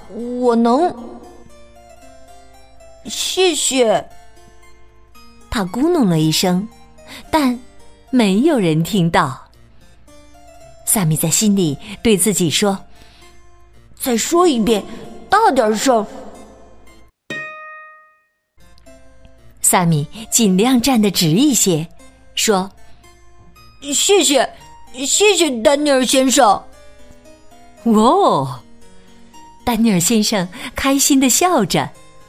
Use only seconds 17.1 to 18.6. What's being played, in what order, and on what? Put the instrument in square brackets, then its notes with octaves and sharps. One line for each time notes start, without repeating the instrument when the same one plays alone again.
[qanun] D#5